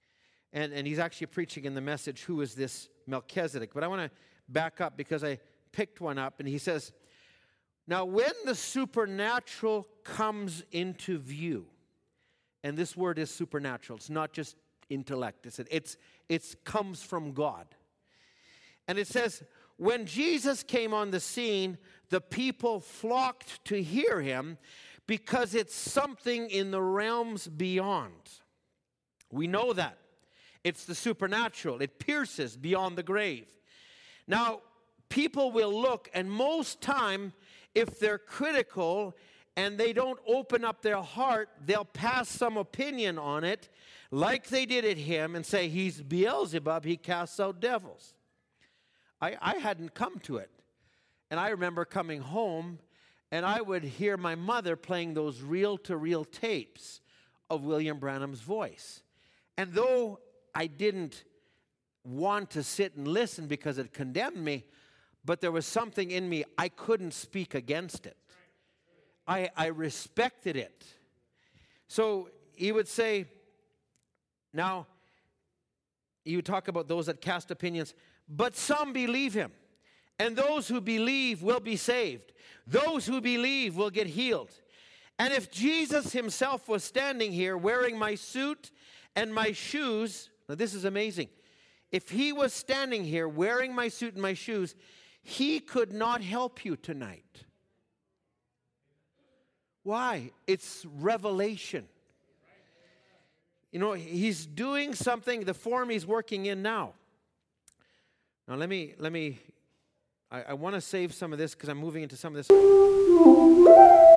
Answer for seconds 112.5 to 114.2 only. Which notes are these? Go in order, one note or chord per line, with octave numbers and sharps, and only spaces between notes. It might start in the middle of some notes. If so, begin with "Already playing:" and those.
Already playing: G4
F4
E4
C4
E4
F4
E5
G5
F5
E5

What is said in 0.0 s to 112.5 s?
And, and he's actually preaching in the message, Who is this Melchizedek? But I want to back up because I picked one up, and he says, Now, when the supernatural comes into view, and this word is supernatural, it's not just intellect, it's, it's, it's comes from God. And it says, when Jesus came on the scene, the people flocked to hear him because it's something in the realms beyond. We know that. It's the supernatural, it pierces beyond the grave. Now, people will look, and most time, if they're critical and they don't open up their heart, they'll pass some opinion on it, like they did at him, and say, He's Beelzebub, he casts out devils. I, I hadn't come to it. And I remember coming home and I would hear my mother playing those reel to reel tapes of William Branham's voice. And though I didn't want to sit and listen because it condemned me, but there was something in me, I couldn't speak against it. I, I respected it. So he would say, now, you talk about those that cast opinions, but some believe him. And those who believe will be saved. Those who believe will get healed. And if Jesus himself was standing here wearing my suit and my shoes, now this is amazing. If he was standing here wearing my suit and my shoes, he could not help you tonight. Why? It's revelation. You know, he's doing something, the form he's working in now. Now, let me, let me, I, I want to save some of this because I'm moving into some of this